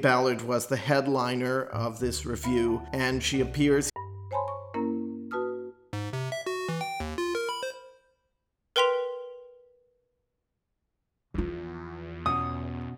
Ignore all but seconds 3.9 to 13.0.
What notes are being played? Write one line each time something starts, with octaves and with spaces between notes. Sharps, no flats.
G2
C5 C#5 G#5 A5 B5 C6
C#6
A#3 C#4 E4 A#4 A#5
F#4 B4 A5 D#6 F6
G#2
C3
E5
F#4
E3
G5
D#2
F4
A#4
B5
C5
A#4 B4 G5 C6 B6 F7
E2 F3 F4
B2 C#4 D#6